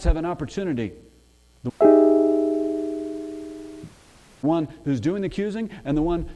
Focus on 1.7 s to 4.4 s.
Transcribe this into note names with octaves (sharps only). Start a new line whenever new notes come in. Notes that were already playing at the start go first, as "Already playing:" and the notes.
D#4 G4 G#4 E5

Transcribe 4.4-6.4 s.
one who's doing the accusing and the one